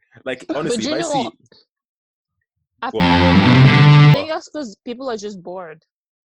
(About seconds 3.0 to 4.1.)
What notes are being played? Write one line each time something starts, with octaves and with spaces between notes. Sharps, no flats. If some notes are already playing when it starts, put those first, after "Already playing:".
Already playing: F2
G2
B2
C3
D3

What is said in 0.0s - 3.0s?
Like honestly, if I see? I What?